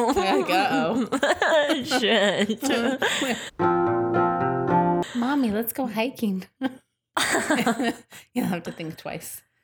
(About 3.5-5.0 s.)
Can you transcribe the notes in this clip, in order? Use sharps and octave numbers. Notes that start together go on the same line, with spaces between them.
F3 C4 F4
A#2
F3 C4 F4
C3
F3 D4 F4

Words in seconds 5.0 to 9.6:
Mommy, let's go hiking. you don't have to think twice.